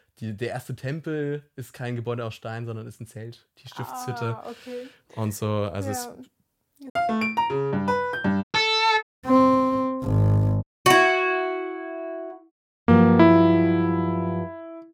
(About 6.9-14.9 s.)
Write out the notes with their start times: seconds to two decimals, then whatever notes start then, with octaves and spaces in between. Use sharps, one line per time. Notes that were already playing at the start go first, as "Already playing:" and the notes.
6.95 F5
7.09 A3
7.21 D7
7.37 A#5
7.50 C#3
7.73 G2
7.88 B4
8.13 G6
8.24 G2
8.55 A4
9.26 C4
10.04 G#1
10.86 E4 F#4
12.88 G2 F3 F#3 A#3
13.19 E4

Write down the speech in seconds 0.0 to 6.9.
die, der erste Tempel ist kein Gebäude aus Stein, sondern ist ein Zelt, die Stiftshütte. Ah, okay. Und so, also ja.